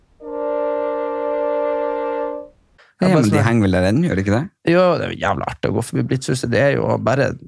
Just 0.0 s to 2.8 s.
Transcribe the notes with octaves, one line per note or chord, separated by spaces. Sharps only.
D4 A#4 C5 D5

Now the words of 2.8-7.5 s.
Ja, men de sånn, henger vel der ennå, gjør de ikke det? jo, det er jo jævla artig å gå forbi Blitzhuset. Det er jo bare,